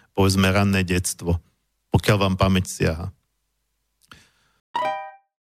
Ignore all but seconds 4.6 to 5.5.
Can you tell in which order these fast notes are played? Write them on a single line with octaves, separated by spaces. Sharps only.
A#5 B5 D#5 G5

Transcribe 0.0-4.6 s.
povedzme ranné detstvo, pokiaľ vám pamäť siaha